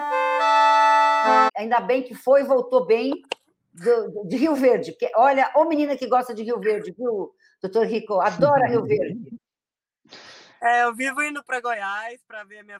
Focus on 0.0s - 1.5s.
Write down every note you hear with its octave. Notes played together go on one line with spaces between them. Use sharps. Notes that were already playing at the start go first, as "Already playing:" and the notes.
Already playing: D4
C5
E5 A5
A3 C4 A4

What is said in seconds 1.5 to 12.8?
ainda bem que foi e voltou bem, do, de Rio Verde. Porque, olha, ô menina que gosta de Rio Verde, viu, doutor Rico? Adora Rio Verde. É, eu vivo indo para Goiás para ver a minha